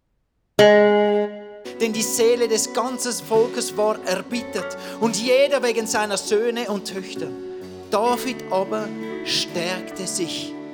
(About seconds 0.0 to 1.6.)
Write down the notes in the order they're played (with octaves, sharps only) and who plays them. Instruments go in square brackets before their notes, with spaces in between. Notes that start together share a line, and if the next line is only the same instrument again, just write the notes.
[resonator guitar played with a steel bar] G#3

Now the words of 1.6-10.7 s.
Denn die Seele des ganzen Volkes war erbittert und jeder wegen seiner Söhne und Töchter. David aber stärkte sich